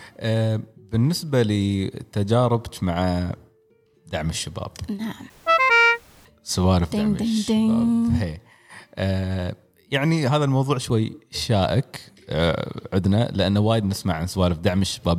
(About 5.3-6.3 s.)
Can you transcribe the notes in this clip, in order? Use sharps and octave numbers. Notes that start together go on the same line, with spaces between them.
E5
C5
A#4